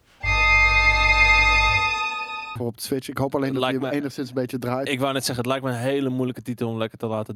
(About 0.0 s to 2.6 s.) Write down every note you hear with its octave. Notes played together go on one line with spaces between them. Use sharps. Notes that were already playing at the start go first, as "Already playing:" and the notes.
G#1 G2 A5 D#6 C7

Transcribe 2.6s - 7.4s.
voor op de Switch. Ik hoop alleen dat hij me- enigszins een beetje draait. Ik wou net zeggen, het lijkt me een hele moeilijke titel om lekker te laten